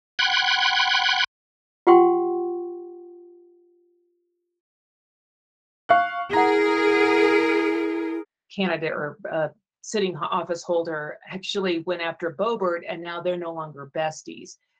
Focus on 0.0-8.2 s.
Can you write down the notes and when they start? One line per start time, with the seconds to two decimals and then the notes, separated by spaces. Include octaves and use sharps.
0.19 F#5 G5 B5 C6 F#6 G#6
1.87 F4 G4 F#5 G5 C6 C#6
5.89 F5 C#6 F#6
6.33 E4 G#4 A#4 F#5 A#5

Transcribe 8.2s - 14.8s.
candidate or uh, sitting office holder, actually went after Boebert, and now they're no longer besties.